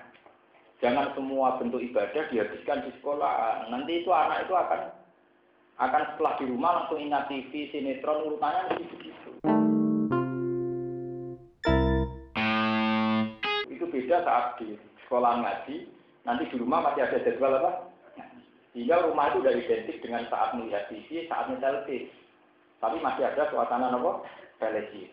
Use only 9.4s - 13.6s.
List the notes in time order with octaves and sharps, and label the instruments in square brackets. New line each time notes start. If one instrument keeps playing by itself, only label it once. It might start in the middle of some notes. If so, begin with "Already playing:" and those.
[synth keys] D#3 G3 A3
C3 F4
C2 E4 A#4 A6
[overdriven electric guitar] A2
G#4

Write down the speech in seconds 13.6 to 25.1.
Itu beda saat di sekolah ngaji, Nanti di rumah masih ada jadwal apa? Sehingga rumah itu sudah identik dengan saat melihat TV, saat TV. Tapi masih ada suasana nopo.